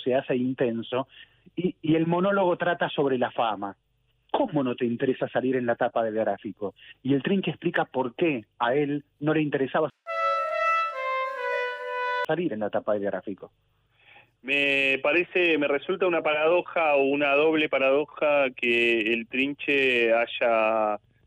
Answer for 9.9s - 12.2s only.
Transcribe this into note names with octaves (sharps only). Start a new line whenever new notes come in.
C#5 E5
D#5
E5
D5
C5 D5
C#5
B4
D#5
D5
B4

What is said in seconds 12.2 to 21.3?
salir en la tapa del gráfico me parece, me resulta una paradoja o una doble paradoja que el trinche haya